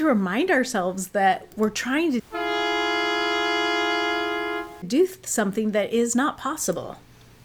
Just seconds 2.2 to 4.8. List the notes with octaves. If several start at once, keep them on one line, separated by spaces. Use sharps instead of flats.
E4 F4 G#4